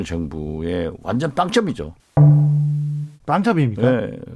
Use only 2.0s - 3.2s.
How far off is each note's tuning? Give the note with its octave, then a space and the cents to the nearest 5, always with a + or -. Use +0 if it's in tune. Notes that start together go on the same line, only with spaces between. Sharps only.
D3 +5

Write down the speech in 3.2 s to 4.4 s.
빵점입니까? 네,